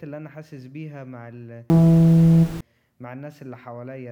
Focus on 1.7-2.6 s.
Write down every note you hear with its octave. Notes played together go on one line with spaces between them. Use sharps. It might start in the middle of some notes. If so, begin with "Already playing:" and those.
Already playing: E3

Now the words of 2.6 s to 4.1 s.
مع الناس اللي حواليا